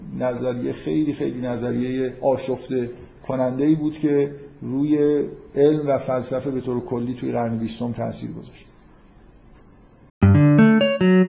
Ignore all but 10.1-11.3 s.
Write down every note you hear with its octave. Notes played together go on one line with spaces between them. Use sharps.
G2
D3
A3
C#5
F#3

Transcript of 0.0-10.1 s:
نظریه خیلی خیلی نظریه آشفته کننده ای بود که روی علم و فلسفه به طور کلی توی قرن بیستم تاثیر گذاشت.